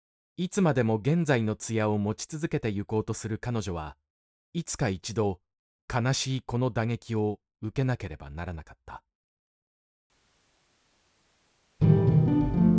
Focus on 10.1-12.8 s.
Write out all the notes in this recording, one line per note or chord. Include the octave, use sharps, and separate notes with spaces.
A2 D#3 E3 G3
B2 D#3
B3 D4
G1
F3 A3